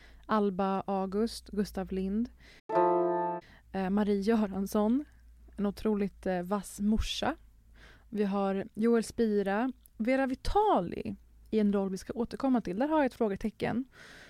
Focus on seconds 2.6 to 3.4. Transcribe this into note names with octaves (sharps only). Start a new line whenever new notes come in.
F3 E4 A4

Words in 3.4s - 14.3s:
eh, Marie Göransson, en otroligt eh, vass morsa. Vi har Joel Spira, Vera Vitali i en roll vi ska återkomma till. Där har jag ett frågetecken.